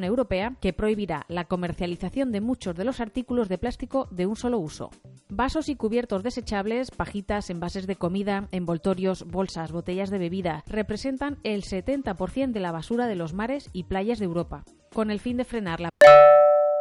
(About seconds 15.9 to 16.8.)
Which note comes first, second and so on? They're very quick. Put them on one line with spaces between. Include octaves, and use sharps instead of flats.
D5 F#5 E6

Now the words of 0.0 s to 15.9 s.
Europea que prohibirá la comercialización de muchos de los artículos de plástico de un solo uso. Vasos y cubiertos desechables, pajitas, envases de comida, envoltorios, bolsas, botellas de bebida, representan el 70% de la basura de los mares y playas de Europa. Con el fin de frenar la